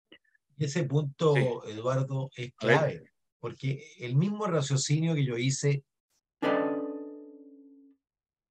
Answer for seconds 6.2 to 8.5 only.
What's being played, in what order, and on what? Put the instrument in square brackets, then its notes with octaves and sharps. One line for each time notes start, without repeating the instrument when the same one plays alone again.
[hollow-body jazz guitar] C#4 D4 A4 B4 D5 D#5